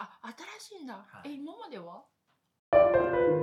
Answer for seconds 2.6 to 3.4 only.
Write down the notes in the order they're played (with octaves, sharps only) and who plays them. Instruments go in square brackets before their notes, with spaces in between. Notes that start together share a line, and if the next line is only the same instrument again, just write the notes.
[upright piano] F4 [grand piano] D5
[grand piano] C5
[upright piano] F4
[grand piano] B4
[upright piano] D#3